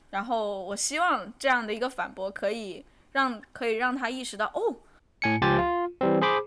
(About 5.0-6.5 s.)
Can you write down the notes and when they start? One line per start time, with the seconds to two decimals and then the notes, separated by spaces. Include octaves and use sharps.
5.22 A2 G#5 C#7
5.42 C#2 F3 G4 C5 G#5 A6
5.58 F4
6.01 E3 G3 C4
6.22 G#4 C5 B5 D6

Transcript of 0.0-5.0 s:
然后我希望这样的一个反驳可以。让可以让他意识到哦，